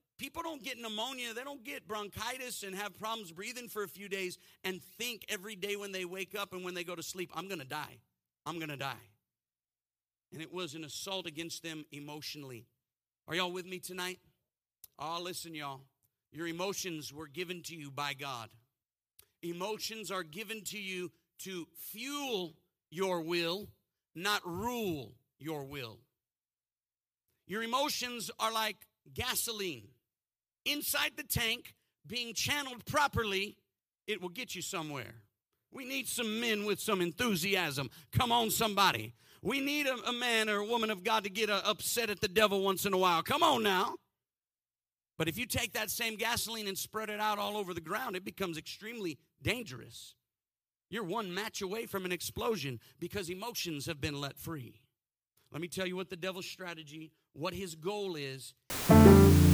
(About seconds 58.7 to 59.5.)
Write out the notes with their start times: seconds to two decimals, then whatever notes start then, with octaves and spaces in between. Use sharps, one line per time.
58.89 F2 D3 F3 A3
59.06 G3